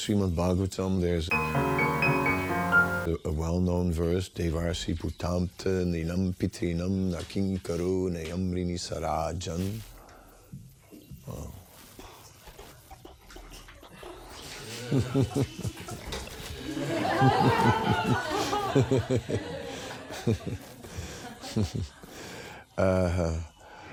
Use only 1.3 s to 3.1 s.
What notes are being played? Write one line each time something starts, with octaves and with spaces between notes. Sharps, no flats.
D#2 D#7
C#3 F#3
D#2 C#7
C#3 F#3 D#7
F#2 C#7
F3
F#2 F6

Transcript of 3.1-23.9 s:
a, a well-known verse, Devarsi Putamta Ninam Pitrinam Nakin Karu Nayamrini Sarajan. Oh. uh,